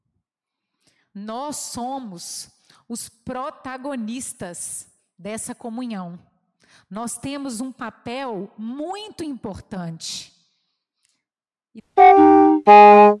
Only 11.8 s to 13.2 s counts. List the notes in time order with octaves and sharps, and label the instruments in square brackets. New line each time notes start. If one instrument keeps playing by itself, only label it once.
[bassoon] G4 [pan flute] F#5
[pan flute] D#4
[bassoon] G#3 [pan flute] G#5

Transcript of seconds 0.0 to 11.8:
Nós somos os protagonistas dessa comunhão. Nós temos um papel muito importante. E